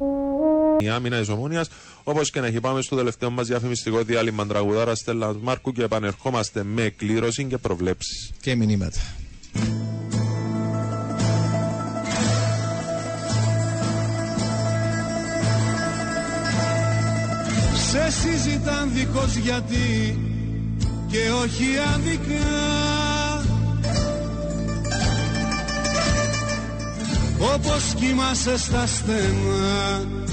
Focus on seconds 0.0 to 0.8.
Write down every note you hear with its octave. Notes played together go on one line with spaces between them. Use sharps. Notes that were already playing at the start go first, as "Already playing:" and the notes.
Already playing: C#4
D#4